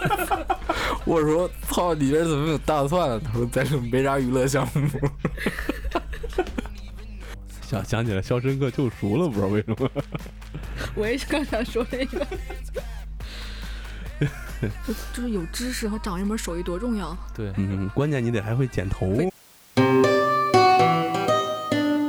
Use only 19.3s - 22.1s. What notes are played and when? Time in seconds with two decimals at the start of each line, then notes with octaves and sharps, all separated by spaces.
19.77 C3
20.04 D5
20.54 F#4
20.79 E3
21.14 G3
21.28 D#5
21.72 D4